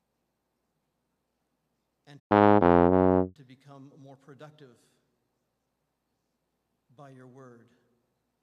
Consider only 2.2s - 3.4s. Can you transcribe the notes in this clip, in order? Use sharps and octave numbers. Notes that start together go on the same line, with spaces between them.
G#2
F2
F#2